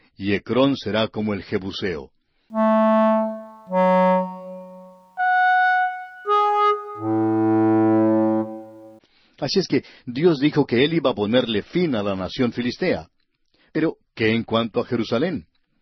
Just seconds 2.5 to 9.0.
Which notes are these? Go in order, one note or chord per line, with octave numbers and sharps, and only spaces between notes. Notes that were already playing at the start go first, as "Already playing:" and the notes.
A3
F#3
F#5
G#4
A2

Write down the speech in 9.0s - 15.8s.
Así es que Dios dijo que Él iba a ponerle fin a la nación filistea. Pero, ¿qué en cuanto a Jerusalén?